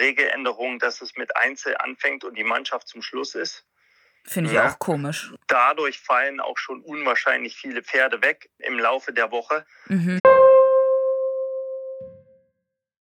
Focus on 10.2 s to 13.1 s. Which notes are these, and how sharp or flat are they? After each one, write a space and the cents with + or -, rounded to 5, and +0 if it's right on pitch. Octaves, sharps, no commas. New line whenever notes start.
C5 +15